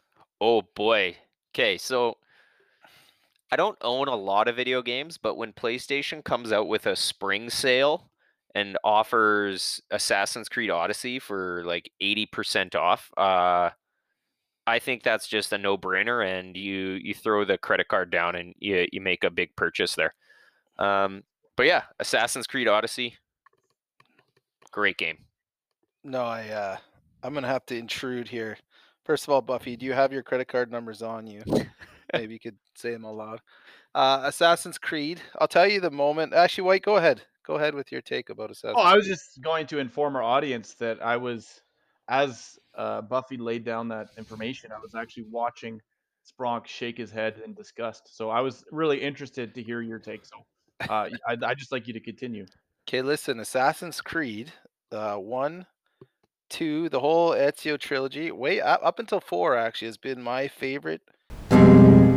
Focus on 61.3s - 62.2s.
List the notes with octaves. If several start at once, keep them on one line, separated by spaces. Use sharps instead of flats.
F2 B2 F3 G3 G#3